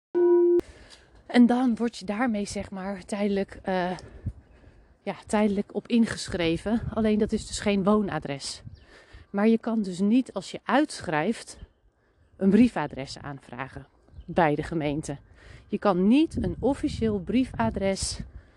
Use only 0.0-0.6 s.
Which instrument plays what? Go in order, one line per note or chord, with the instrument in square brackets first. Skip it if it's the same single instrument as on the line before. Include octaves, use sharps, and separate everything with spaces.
[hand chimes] F4